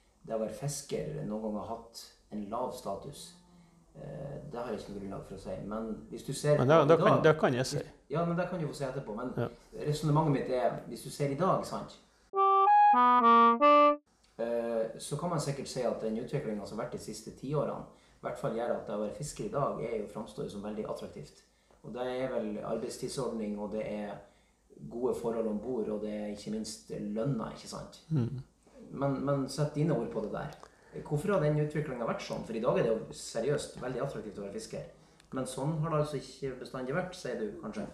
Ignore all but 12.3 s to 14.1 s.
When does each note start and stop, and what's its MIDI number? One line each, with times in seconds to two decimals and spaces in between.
12.36 12.63 67
12.67 12.91 80
12.94 13.21 59
13.21 13.51 58
13.61 13.89 62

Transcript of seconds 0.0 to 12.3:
det å være fisker noen gang har hatt en lav status. Eh, det har jeg ikke noe grunnlag for å si. Men hvis du ser Men da, da, kan, da kan jeg si. ja, men det kan du få si etterpå. Men Ja. resonnementet mitt er, hvis du ser i dag, sant,